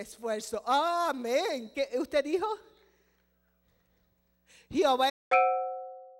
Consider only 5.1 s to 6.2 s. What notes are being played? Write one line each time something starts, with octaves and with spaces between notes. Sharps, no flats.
C5 F#5 E6 D7 D#7